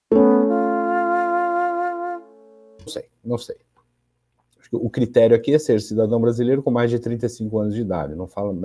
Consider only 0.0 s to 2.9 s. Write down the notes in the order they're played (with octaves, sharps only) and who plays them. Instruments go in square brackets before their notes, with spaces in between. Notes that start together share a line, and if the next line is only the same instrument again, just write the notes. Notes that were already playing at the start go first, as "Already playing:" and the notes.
[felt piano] A3 C#4 [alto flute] B3
[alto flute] F4